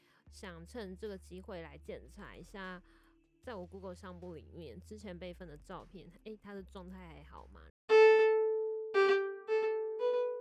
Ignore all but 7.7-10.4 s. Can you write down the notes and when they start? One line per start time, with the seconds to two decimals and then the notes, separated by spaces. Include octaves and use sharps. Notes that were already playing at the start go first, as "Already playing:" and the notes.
7.89 A4
8.94 G4
9.48 A4
10.00 B4